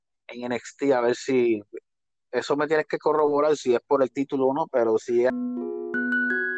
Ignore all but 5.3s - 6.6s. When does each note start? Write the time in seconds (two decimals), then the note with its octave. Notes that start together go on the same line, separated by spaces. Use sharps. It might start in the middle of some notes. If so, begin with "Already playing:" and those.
Already playing: B3
5.57 F4 G#4
5.94 B3 F#6
6.12 F#6
6.30 F#4 G#6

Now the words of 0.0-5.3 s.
en NXT a ver si eso me tienes que corroborar si es por el título o no, pero si es